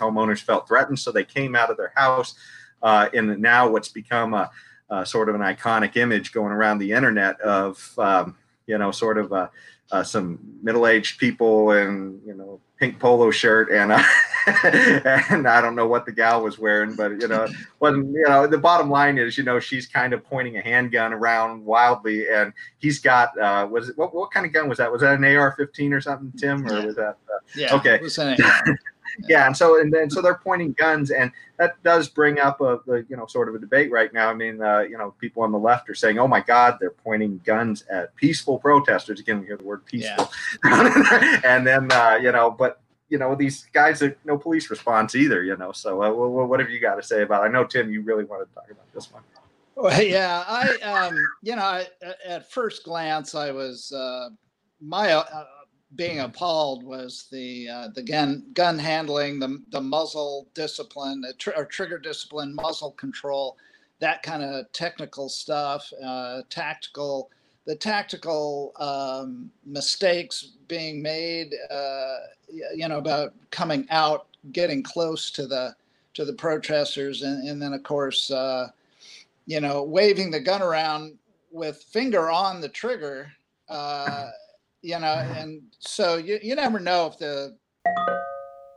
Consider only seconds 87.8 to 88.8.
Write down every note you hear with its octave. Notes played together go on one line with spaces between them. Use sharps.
F5
D#6
C#5